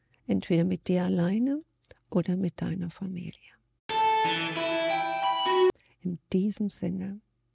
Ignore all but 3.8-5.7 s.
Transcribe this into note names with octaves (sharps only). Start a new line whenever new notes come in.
A4
E3
E4
G5
B5
F#4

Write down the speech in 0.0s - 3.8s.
Entweder mit dir alleine oder mit deiner Familie.